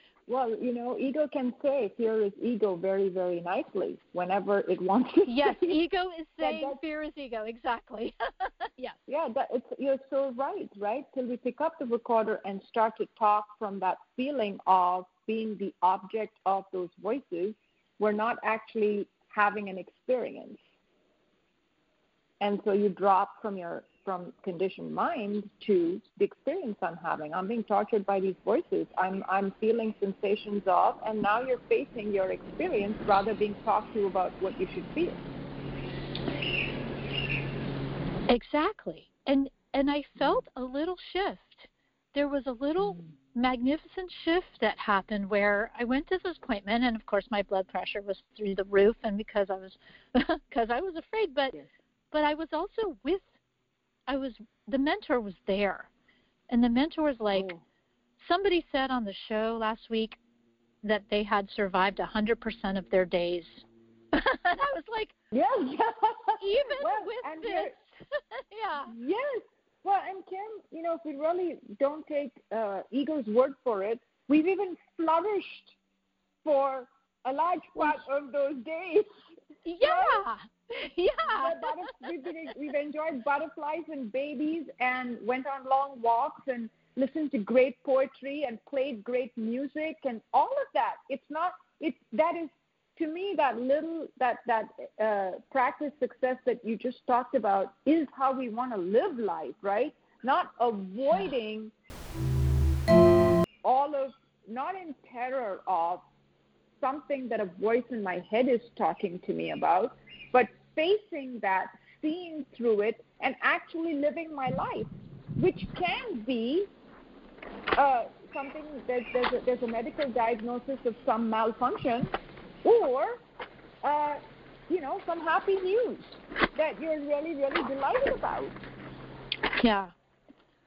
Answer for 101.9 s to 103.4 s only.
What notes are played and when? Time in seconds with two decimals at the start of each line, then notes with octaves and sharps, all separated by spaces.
102.13 D2 C3 E4
102.88 F#2 A2 F3 F4 E5 C6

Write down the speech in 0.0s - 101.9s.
Well, you know, ego can say fear is ego very, very nicely whenever it wants to. Yes, ego is saying that, fear is ego. Exactly. yes. Yeah, that, it's, you're so right, right? Till we pick up the recorder and start to talk from that feeling of being the object of those voices, we're not actually having an experience. And so you drop from your from conditioned mind to the experience I'm having. I'm being tortured by these voices. I'm I'm feeling sensations of, and now you're facing your experience rather being talked to about what you should feel. Exactly, and and I felt a little shift. There was a little magnificent shift that happened where I went to this appointment, and of course my blood pressure was through the roof, and because I was because I was afraid, but yes. but I was also with I was the mentor was there, and the mentor was like, oh. somebody said on the show last week that they had survived a hundred percent of their days. and I was like, yeah, even well, with this, yeah, yes. Well, and Kim, you know, if we really don't take uh, ego's word for it, we've even flourished for a large part of those days. Yeah. Right? yeah. we've, been, we've enjoyed butterflies and babies and went on long walks and listened to great poetry and played great music and all of that. It's not. It that is to me that little that that uh, practice success that you just talked about is how we want to live life, right? Not avoiding